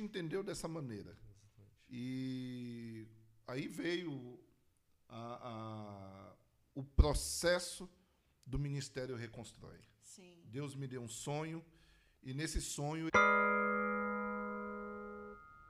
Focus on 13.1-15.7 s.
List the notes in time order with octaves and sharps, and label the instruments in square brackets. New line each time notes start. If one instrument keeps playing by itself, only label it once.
[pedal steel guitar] G#3 B4 D5 [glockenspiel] D#6 F6 C7